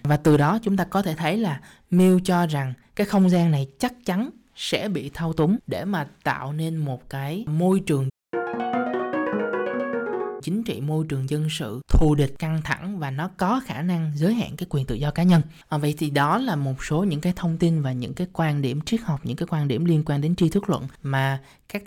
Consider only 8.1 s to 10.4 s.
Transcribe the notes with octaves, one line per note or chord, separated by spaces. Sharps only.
F4 A#4
G#5
A#3
F#5
B3 F5
D#5
F#4
D#5
D#4 C#5
B4
G#3
A#4
F#4 B4
C#5
B3
C#5
A#3 A#4
G#4
F#4
G#4